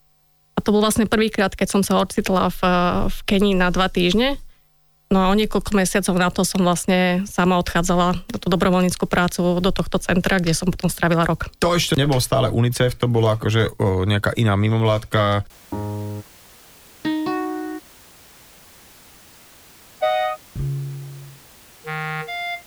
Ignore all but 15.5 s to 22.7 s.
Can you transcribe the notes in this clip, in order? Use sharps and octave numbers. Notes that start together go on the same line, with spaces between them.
G#2
D#4
F#4
D#5 F#5
C#3 F4
D#3
F5